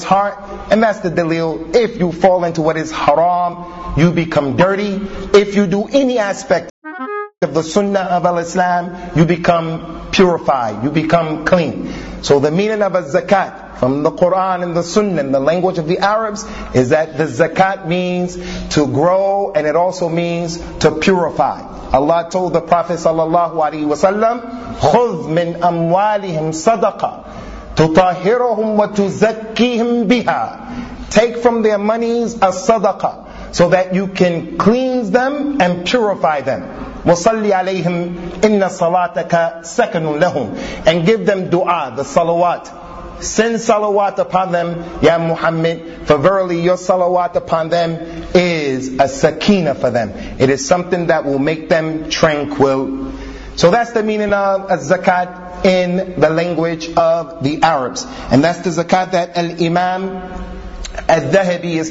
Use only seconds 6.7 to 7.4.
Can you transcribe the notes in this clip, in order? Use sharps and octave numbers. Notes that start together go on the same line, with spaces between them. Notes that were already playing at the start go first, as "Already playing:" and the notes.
D#4
F#4
C4
G#4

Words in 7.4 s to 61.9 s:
of the sunnah of al-Islam, you become purified, you become clean. So the meaning of a zakat, from the Quran and the Sunnah and the language of the Arabs is that the zakat means to grow and it also means to purify. Allah told the Prophet sallallahu alaihi wasallam, خُذْ مِنْ أَمْوَالِهِمْ صَدَقَةً تُطَهِرُهُمْ وَتُزَكِّيهِمْ بِهَا Take from their monies a sadaqah so that you can cleanse them and purify them. وَصَلِّ عَلَيْهِمْ إِنَّ صَلَاتَكَ سَكَنٌ لَهُمْ And give them dua, the salawat Send salawat upon them, Ya Muhammad, for verily your salawat upon them is a sakina for them. It is something that will make them tranquil. So that's the meaning of a zakat in the language of the Arabs. And that's the zakat that Al-Imam Al-Dhahabi is